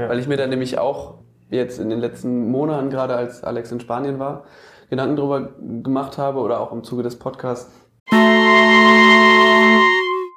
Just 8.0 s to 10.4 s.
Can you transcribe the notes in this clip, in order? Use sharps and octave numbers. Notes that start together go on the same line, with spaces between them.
A3 F#4 A#5 C6